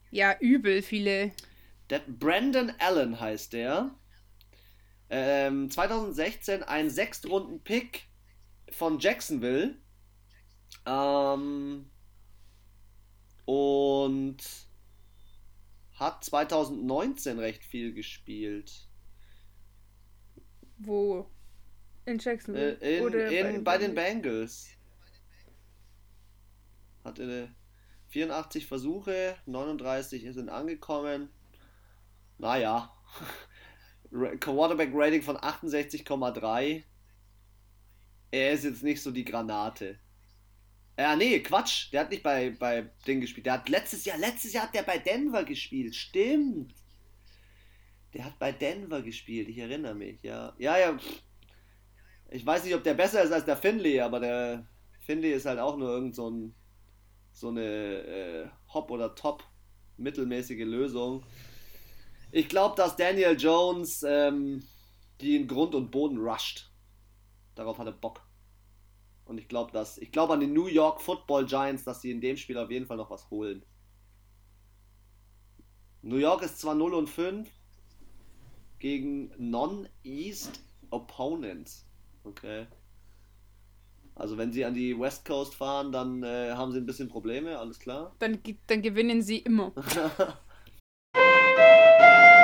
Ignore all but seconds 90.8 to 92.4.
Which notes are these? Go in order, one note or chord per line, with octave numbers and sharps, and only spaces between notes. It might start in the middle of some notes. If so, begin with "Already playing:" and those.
C5
E5
F5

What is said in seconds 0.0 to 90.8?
Ja, übel viele. De Brandon Allen heißt der. Ähm, 2016 ein Sechstrunden-Pick von Jacksonville. Ähm, und hat 2019 recht viel gespielt. Wo? In Äh, Jacksonville? in, Oder in, bei den Bengals? Bengals. Hatte 84 Versuche, 39 sind angekommen. Naja. Quarterback Rating von 68,3. Er ist jetzt nicht so die Granate. Ja, nee, Quatsch. Der hat nicht bei, bei Ding gespielt. Der hat letztes Jahr, letztes Jahr hat der bei Denver gespielt. Stimmt. Der hat bei Denver gespielt, ich erinnere mich, ja. Ja, ja. Ich weiß nicht, ob der besser ist als der Finley, aber der Finley ist halt auch nur irgend so, ein, so eine äh, Hop- oder Top mittelmäßige Lösung. Ich glaube, dass Daniel Jones ähm, die in Grund und Boden rusht. Darauf hat er Bock. Und ich glaube, dass ich glaube an die New York Football Giants, dass sie in dem Spiel auf jeden Fall noch was holen. New York ist zwar 0 und 5 gegen Non-East Opponents. Okay. Also wenn sie an die West Coast fahren, dann äh, haben sie ein bisschen Probleme, alles klar. Dann, dann gewinnen sie immer.